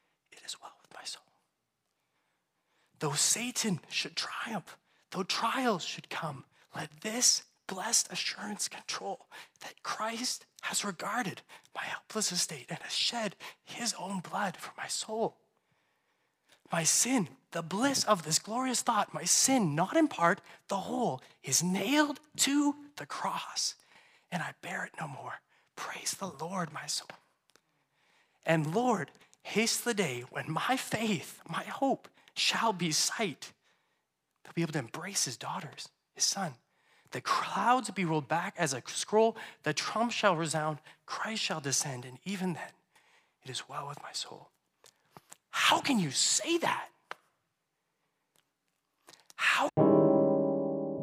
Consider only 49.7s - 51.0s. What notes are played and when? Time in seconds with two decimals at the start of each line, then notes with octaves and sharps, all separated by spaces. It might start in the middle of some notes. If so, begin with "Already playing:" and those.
49.77 D#3 G3 G#3 C#4 E4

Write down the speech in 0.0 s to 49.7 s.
It is well with my soul. Though Satan should triumph, though trials should come, let this blessed assurance control that Christ has regarded my helpless estate and has shed his own blood for my soul. My sin, the bliss of this glorious thought, my sin, not in part, the whole, is nailed to the cross, and I bear it no more. Praise the Lord, my soul. And Lord, haste the day when my faith, my hope, shall be sight. To be able to embrace his daughters, his son, the clouds be rolled back as a scroll, the trump shall resound, Christ shall descend, and even then it is well with my soul. How can you say that? How